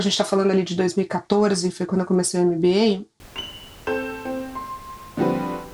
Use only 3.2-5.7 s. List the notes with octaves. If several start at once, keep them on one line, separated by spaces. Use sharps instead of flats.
F7 F#7
C4 A4 G6 E7
C4
C6
D3 F3 G3 C4 F#4 B4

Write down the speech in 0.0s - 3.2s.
gente está falando ali de 2014, foi quando eu comecei o MBA,